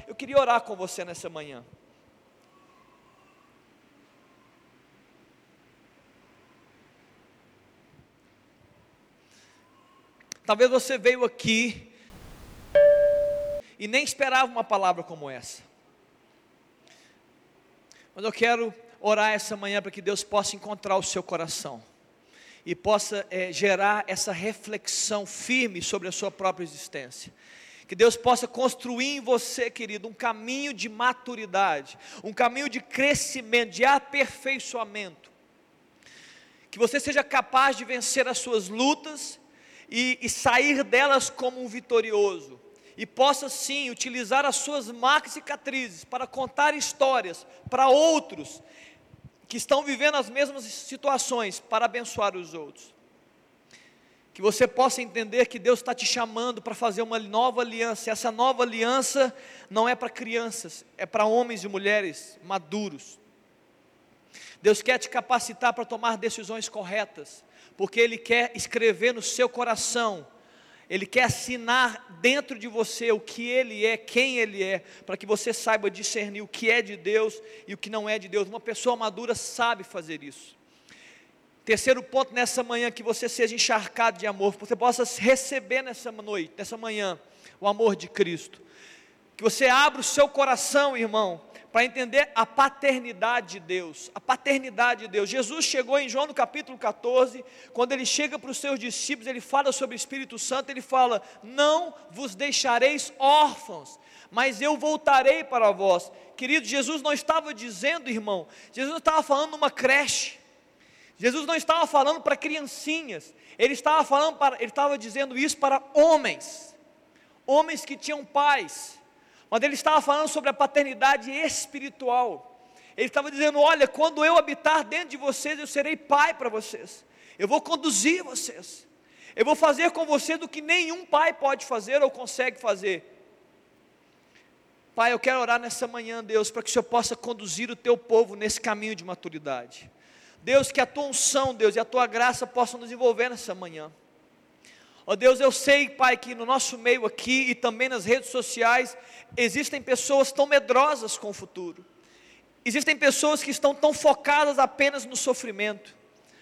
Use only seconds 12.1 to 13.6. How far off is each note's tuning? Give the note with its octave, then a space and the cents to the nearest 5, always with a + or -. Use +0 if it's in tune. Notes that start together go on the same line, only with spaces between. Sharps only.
D5 -15